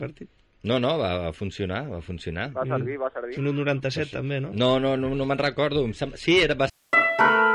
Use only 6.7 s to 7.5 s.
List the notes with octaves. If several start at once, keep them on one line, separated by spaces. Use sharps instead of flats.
E5
A3 A#4 B4